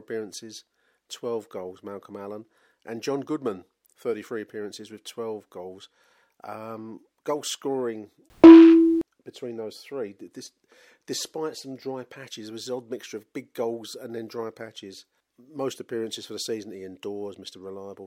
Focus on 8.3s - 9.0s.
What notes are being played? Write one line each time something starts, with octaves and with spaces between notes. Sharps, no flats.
E4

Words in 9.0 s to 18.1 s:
between those three, this, despite some dry patches, there was an odd mixture of big goals and then dry patches. Most appearances for the season, Ian Dawes, Mr. Reliable,